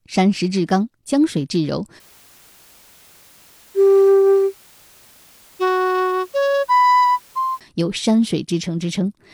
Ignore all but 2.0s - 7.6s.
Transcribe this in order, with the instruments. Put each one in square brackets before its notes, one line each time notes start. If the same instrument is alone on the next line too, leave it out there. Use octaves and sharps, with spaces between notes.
[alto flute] G4
[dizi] F#4
C#5
B5
C6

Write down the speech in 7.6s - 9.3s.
有“山水之城”之称。